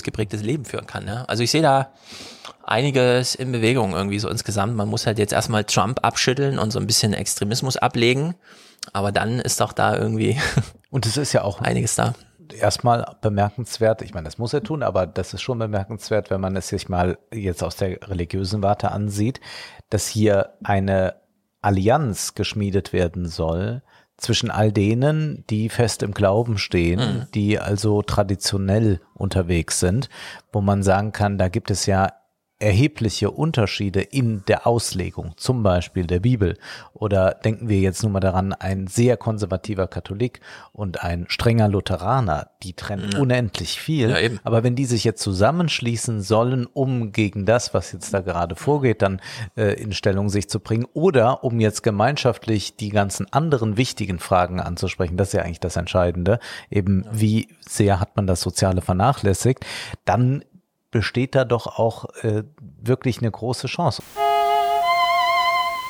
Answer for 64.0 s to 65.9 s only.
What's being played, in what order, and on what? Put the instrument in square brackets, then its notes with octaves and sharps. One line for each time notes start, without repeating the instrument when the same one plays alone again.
[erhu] G#4 [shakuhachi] F5
[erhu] C6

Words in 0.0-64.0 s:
geprägtes Leben führen kann. Ja? Also ich sehe da einiges in Bewegung irgendwie so insgesamt. Man muss halt jetzt erstmal Trump abschütteln und so ein bisschen Extremismus ablegen, aber dann ist doch da irgendwie und es ist ja auch einiges da erstmal bemerkenswert, ich meine, das muss er tun, aber das ist schon bemerkenswert, wenn man es sich mal jetzt aus der religiösen Warte ansieht, dass hier eine Allianz geschmiedet werden soll zwischen all denen, die fest im Glauben stehen, mhm. die also traditionell unterwegs sind, wo man sagen kann, da gibt es ja erhebliche Unterschiede in der Auslegung, zum Beispiel der Bibel. Oder denken wir jetzt nur mal daran, ein sehr konservativer Katholik und ein strenger Lutheraner, die trennen ja. unendlich viel. Ja, Aber wenn die sich jetzt zusammenschließen sollen, um gegen das, was jetzt da gerade vorgeht, dann äh, in Stellung sich zu bringen, oder um jetzt gemeinschaftlich die ganzen anderen wichtigen Fragen anzusprechen, das ist ja eigentlich das Entscheidende, eben wie sehr hat man das Soziale vernachlässigt, dann besteht da doch auch äh, wirklich eine große Chance.